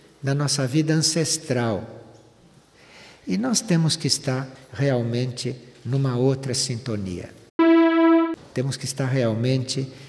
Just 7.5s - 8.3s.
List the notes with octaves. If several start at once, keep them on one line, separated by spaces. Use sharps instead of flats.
E4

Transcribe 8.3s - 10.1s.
Temos que estar realmente